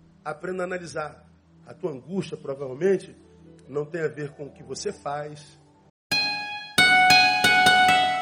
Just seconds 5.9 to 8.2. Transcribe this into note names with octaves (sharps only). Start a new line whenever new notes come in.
G#5
F#5
G#5
F#5
F#5
E5